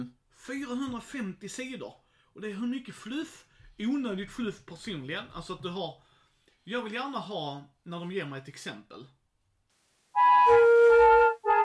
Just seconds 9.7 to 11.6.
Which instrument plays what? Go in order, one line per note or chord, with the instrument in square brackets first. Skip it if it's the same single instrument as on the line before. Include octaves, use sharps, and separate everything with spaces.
[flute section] G#5 B5
[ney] A#4
[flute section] A5 F6
G#4 A#4 A5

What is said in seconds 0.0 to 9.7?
450 sidor. Och det är hur mycket fluff, onödigt fluff personligen. Alltså att du har, jag vill gärna ha, när de ger mig ett exempel.